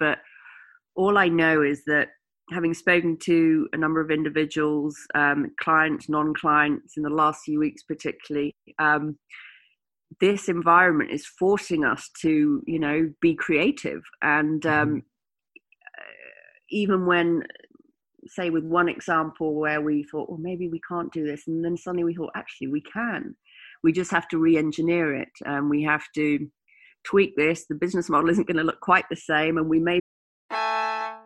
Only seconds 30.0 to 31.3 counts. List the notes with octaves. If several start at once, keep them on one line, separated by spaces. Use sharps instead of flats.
A3 G#5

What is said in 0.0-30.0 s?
But all I know is that having spoken to a number of individuals, um, clients, non-clients, in the last few weeks, particularly, um, this environment is forcing us to, you know, be creative. And um, mm-hmm. Even when, say, with one example where we thought, well, maybe we can't do this, and then suddenly we thought, actually, we can. We just have to re-engineer it, and we have to tweak this the business model isn't going to look quite the same and we may